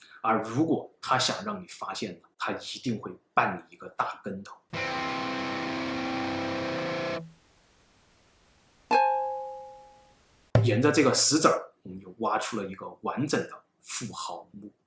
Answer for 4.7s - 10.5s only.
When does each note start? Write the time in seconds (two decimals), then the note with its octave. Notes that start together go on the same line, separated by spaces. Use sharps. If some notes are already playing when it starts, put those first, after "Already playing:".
4.74 E3 C4
8.91 C5 G#5 A5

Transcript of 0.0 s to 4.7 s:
而如果它想让你发现了，它一定会绊你一个大跟头。